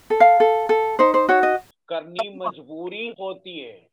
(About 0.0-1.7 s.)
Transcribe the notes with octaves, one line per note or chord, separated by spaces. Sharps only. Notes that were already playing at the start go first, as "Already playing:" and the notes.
A4
F5
A4
A4
D#4 C5
C5
F#4 C#5
D#5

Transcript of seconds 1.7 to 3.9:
करनी मजबूरी होती है।